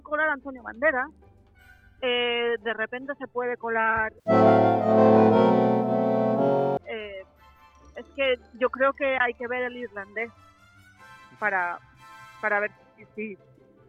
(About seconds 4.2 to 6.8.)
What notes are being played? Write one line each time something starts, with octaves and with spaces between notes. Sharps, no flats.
A2 F#3 A3 C4 E5
F5
F5
A2 F#3 A3 C4 D#5
C5
B4
B2 F#3 A3 C4 A#4
B2 F#3 A3 C4
C#3 F#3 A#3 C#4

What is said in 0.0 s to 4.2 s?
colar Antonio Banderas, eh, de repente se puede colar...